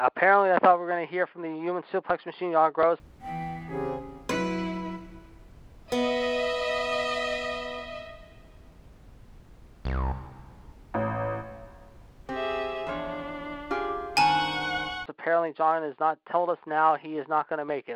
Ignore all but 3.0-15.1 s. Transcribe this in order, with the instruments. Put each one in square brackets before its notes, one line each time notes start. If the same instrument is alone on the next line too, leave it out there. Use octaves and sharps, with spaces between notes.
[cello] E3 B3 [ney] G5
[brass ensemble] C#3 C4 G#4 [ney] G4
[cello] F#3 E4 [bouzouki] B4
[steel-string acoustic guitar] B3 [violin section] D#5 E5
[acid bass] C2
[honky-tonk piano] A1
[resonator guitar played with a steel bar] C4 [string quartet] G4 G#4 E5
[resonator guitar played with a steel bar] E2 F3 C#5 [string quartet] D4
[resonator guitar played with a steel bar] F4 G4 G#4
[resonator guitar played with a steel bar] G2 D#3 C4 [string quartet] F#5 C#6 F#6 [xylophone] G#5 A5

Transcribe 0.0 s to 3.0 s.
Apparently, I thought we were going to hear from the human suplex machine, John Gross.